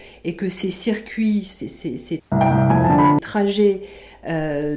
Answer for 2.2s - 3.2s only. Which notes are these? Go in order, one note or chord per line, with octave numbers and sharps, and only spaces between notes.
C2
G5
C2
F2 G#5
D3 A5
B5